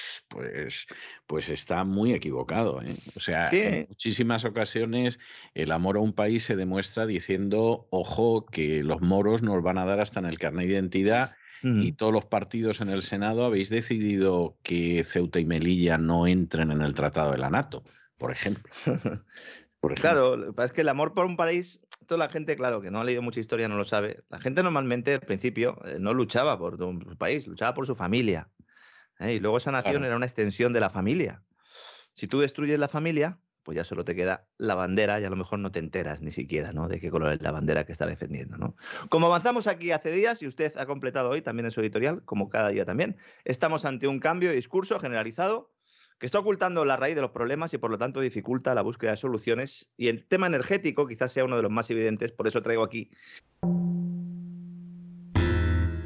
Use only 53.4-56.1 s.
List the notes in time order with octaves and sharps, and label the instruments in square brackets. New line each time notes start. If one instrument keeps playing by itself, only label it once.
[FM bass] F3
[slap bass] E2 G#2 [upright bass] F4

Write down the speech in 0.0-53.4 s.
pues, pues está muy equivocado. ¿eh? O sea, en muchísimas ocasiones el amor a un país se demuestra diciendo, ojo, que los moros nos van a dar hasta en el carnet de identidad y todos los partidos en el Senado habéis decidido que Ceuta y Melilla no entren en el Tratado de la NATO, por ejemplo. por ejemplo. Claro, es que el amor por un país toda la gente, claro, que no ha leído mucha historia, no lo sabe. La gente normalmente al principio eh, no luchaba por su país, luchaba por su familia. ¿eh? Y luego esa nación era una extensión de la familia. Si tú destruyes la familia, pues ya solo te queda la bandera y a lo mejor no te enteras ni siquiera ¿no? de qué color es la bandera que está defendiendo. ¿no? Como avanzamos aquí hace días y usted ha completado hoy también en su editorial, como cada día también, estamos ante un cambio de discurso generalizado que está ocultando la raíz de los problemas y por lo tanto dificulta la búsqueda de soluciones. Y el tema energético quizás sea uno de los más evidentes, por eso traigo aquí